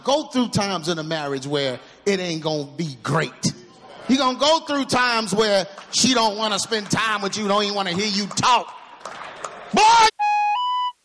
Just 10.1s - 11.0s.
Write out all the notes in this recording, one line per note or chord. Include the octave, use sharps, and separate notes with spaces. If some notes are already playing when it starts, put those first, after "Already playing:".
G#5
B5